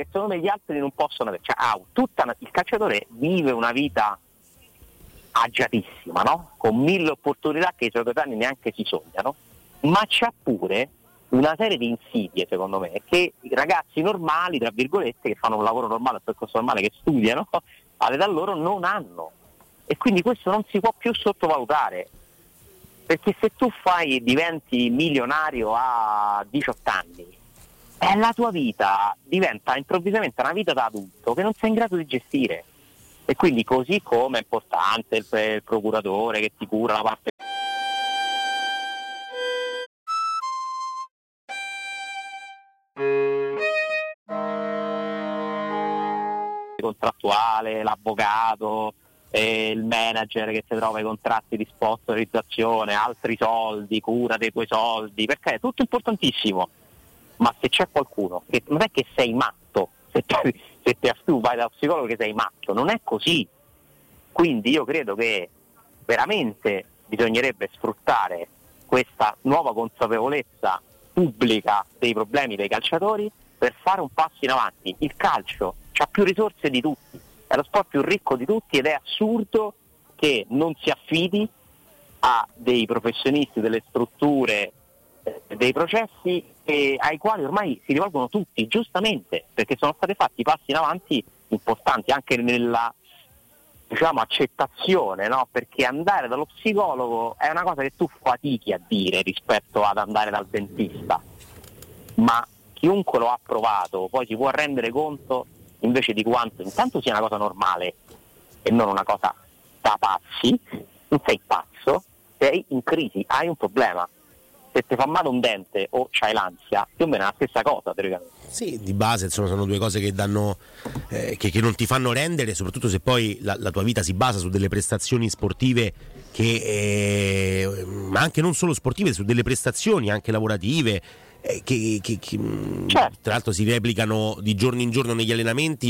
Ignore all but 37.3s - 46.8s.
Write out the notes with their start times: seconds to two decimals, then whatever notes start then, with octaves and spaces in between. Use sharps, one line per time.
37.44 G5 G6
39.33 B4 G6
40.08 E6
40.42 C6
41.49 G5
42.97 C#3
43.59 D#5
44.29 D#3 G#3 E5
45.70 G#4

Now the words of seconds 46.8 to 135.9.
contrattuale, l'avvocato, il manager che ti trova i contratti di sponsorizzazione, altri soldi, cura dei tuoi soldi, perché è tutto importantissimo ma se c'è qualcuno che non è che sei matto, se, se te, tu vai dallo psicologo che sei matto, non è così. Quindi io credo che veramente bisognerebbe sfruttare questa nuova consapevolezza pubblica dei problemi dei calciatori per fare un passo in avanti. Il calcio ha più risorse di tutti, è lo sport più ricco di tutti ed è assurdo che non si affidi a dei professionisti delle strutture dei processi eh, ai quali ormai si rivolgono tutti, giustamente, perché sono stati fatti passi in avanti importanti anche nella diciamo, accettazione, no? perché andare dallo psicologo è una cosa che tu fatichi a dire rispetto ad andare dal dentista, ma chiunque lo ha provato poi si può rendere conto invece di quanto intanto sia una cosa normale e non una cosa da pazzi, non sei pazzo, sei in crisi, hai un problema, se ti fa male un dente o c'hai l'ansia, più o meno è la stessa cosa teoricamente. Sì, di base insomma, sono due cose che, danno, eh, che, che, non ti fanno rendere, soprattutto se poi la, la, tua vita si basa su delle prestazioni sportive che, eh, ma anche non solo sportive, su delle prestazioni anche lavorative. Eh, che, che, mm, certo. tra l'altro si replicano di giorno in giorno negli allenamenti